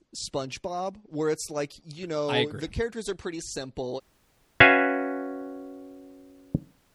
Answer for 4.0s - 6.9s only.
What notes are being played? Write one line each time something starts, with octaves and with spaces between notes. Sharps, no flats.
C#4 F#4 B4 E5 F5 G#5